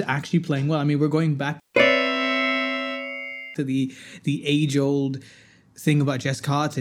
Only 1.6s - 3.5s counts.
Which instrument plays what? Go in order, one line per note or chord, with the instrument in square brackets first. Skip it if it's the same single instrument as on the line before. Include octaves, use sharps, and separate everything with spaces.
[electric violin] C4 E5 [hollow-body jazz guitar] B4 D5 [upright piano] C#5 [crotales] C7 C#7 F7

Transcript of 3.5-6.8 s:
to the the age old thing about Jess Carter